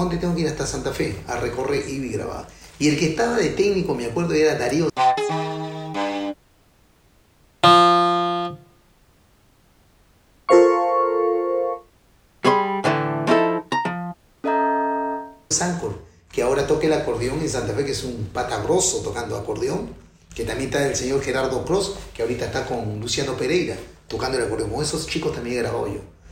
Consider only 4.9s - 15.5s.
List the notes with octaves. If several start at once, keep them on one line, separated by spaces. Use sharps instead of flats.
B2
G#4
D#3
G2
F3
F4 A4 A#4 C5 F5 C#6
G3 G#4 B5 C6
A2 D3 E3 A3
F3 D#4 E4 A4
A#5
F3
C#4 A4 D#5 E5 A#5 G6